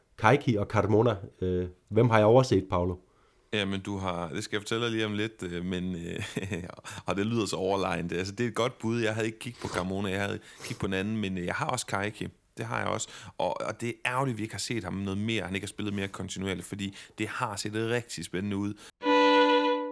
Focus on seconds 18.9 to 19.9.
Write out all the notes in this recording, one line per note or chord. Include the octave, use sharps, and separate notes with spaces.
D4 B4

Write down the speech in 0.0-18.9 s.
Kaiki og Carmona, øh, hvem har jeg overset, Paolo? Ja, men du har, det skal jeg fortælle dig lige om lidt, øh, men, øh, og det lyder så overlegnet. Altså, det er et godt bud. Jeg havde ikke kigget på Carmona, jeg havde kigget på en anden, men øh, jeg har også Kaiki. Det har jeg også. Og, og det er ærgerligt, at vi ikke har set ham noget mere. Han ikke har spillet mere kontinuerligt, fordi det har set rigtig spændende ud.